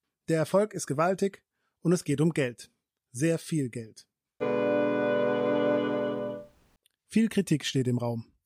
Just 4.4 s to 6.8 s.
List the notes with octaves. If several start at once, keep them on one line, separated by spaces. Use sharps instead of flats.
B2 D3 G#3 D4 B4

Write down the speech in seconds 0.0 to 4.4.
Der Erfolg ist gewaltig und es geht um Geld. Sehr viel Geld.